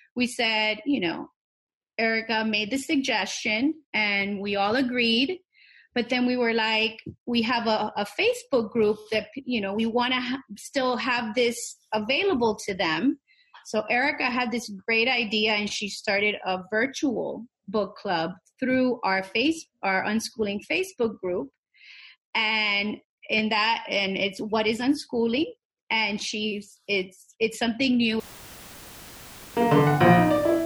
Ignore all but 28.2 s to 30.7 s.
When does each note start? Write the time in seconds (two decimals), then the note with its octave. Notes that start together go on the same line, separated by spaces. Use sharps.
29.57 A#3
29.71 D3
29.87 F#5
30.00 A#1
30.17 D#4
30.31 D5
30.45 E4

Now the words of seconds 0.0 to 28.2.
we said you know Erica made the suggestion and we all agreed. But then we were like, we have a, a Facebook group that, you know, we want to ha- still have this available to them. So Erica had this great idea and she started a virtual book club through our face, our unschooling Facebook group. And in that, and it's what is unschooling and she's it's it's something new.